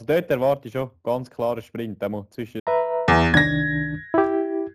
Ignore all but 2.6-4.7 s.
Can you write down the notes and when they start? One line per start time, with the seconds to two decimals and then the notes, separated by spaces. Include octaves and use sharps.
2.67 B4 E5 A#5
3.08 E2
3.34 C2 D#3 D4 G#6 A#6
4.14 E4 G4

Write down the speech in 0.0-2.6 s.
dort erwarte ich schon ganz klaren Sprint, zwischen